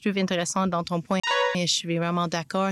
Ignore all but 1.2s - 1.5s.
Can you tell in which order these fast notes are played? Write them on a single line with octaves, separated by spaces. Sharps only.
A#5 B4 C#5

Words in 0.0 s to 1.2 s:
trouve intéressant dans ton point,